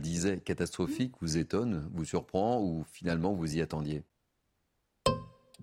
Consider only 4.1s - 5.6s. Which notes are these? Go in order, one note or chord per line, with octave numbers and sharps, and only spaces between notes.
C5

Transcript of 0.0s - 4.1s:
disais, catastrophique, vous étonne, vous surprend ou finalement vous y attendiez?